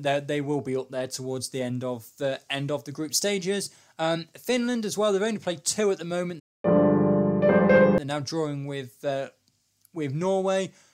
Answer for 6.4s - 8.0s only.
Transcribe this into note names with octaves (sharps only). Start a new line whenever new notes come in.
G2 D3 F3 G#3 D5
D5
G2 D3 F3 G#3 C5
C5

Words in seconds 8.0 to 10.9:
They're now drawing with uh, with Norway.